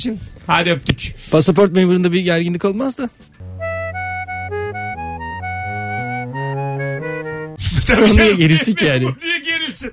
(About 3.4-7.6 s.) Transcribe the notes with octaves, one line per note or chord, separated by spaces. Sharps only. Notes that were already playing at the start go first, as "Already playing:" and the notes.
Already playing: F#2
E5
F#5
F#2 F#5
G#4
G#2
F#5
E2 G#5
A#5
F#2
F#5
G#2
B2
C#3 A#5
G#5
C#5
D#3 B4
A#4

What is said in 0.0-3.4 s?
için. Hadi öptük. Pasaport memurunda bir gerginlik olmaz da.